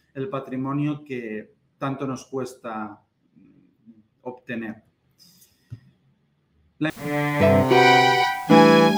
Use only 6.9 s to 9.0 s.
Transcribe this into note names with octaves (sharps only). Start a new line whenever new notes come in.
D3
G2 C3 B4 E5
F#4 G4 B4 F#5 G5 B5
E3 G3 A3 D4 G#5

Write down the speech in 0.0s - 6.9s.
el patrimonio que tanto nos cuesta mm, obtener. La